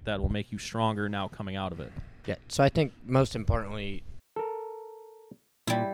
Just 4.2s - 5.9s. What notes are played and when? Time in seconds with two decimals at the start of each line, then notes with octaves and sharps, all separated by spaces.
4.36 A4 A#4
5.67 A#2 G3 E4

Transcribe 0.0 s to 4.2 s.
that will make you stronger now coming out of it Yeah. So I think most importantly,